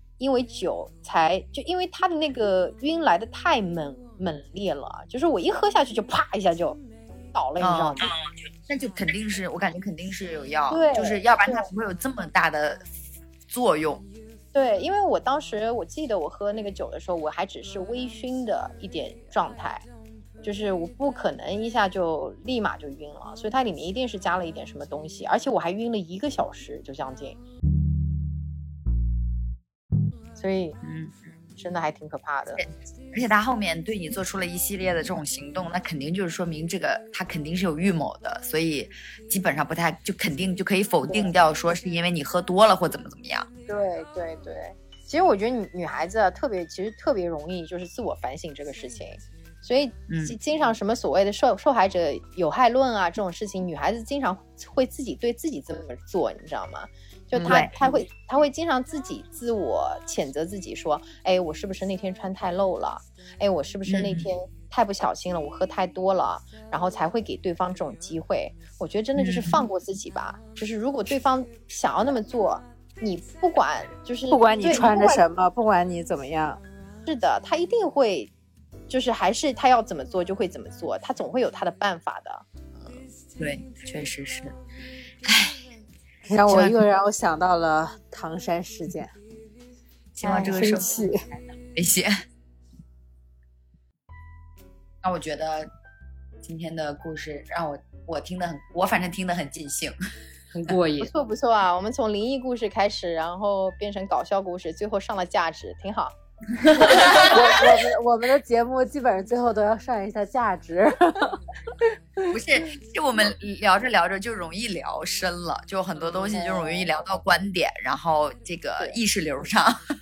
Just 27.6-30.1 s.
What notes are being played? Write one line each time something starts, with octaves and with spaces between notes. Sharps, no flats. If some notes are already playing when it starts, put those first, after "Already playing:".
D#2 D3 F#3
A#1
A2 D#3 G3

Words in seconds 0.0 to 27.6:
因为酒才就因为他的那个晕来的太猛猛烈了，就是我一喝下去就啪一下就倒了，你知道吗？那就肯定是我感觉肯定是有药，对就是要不然它不会有这么大的作用。对，因为我当时我记得我喝那个酒的时候，我还只是微醺的一点状态，就是我不可能一下就立马就晕了，所以它里面一定是加了一点什么东西，而且我还晕了一个小时就将近，